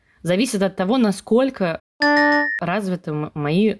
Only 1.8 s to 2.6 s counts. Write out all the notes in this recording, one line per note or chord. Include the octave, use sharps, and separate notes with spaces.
D4 A6
A#6
A#6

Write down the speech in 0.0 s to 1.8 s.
зависит от того, насколько